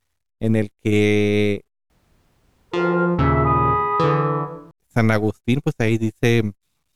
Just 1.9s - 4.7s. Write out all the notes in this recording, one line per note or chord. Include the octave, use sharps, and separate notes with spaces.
D2 E3 F3 A#4
D#2 A#2 C#3 E5
G#4 B5 D#6
D3 E3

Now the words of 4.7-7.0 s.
San Agustín, pues ahí dice,